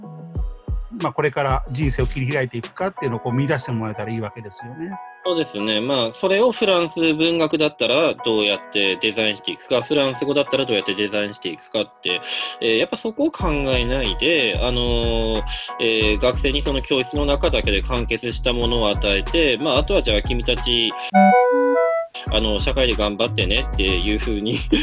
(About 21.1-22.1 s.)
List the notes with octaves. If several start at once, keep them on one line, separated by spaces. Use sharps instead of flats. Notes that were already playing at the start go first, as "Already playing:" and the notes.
G3 F#5
B4
C#4
E5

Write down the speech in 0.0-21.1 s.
まあ、これから人生を切り開いていくかっていうのをこう見出してもらえたらいいわけですよね。そうですね。まあ、それをフランス文学だったらどうやってデザインしていくか、フランス語だったらどうやってデザインしていくかって、えー、やっぱそこを考えないで、あのー、えー、学生にその教室の中だけで完結したものを与えて、まあ、あとはじゃあ君たち、